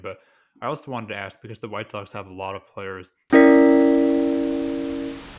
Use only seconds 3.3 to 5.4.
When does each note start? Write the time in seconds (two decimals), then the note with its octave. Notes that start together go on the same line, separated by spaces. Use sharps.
3.33 C#4 E4 A#4 D5 B6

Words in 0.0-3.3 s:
But I also wanted to ask because the White Sox have a lot of players